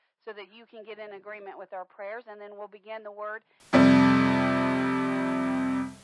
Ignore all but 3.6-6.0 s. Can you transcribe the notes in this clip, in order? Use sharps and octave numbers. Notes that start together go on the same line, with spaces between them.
F2 C3 G3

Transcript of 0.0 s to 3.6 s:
so that you can get in agreement with our prayers. And then we'll begin the word